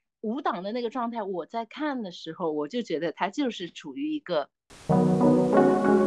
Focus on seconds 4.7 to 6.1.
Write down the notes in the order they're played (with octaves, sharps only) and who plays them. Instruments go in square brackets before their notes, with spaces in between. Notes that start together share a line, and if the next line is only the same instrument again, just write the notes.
[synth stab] D#3 F#3 B3
D#3 F#3 B3
G#3 C#4 F#4
G#3 C#4 F#4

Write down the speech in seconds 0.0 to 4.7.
五档的那个状态，我在看的时候，我就觉得他就是处于一个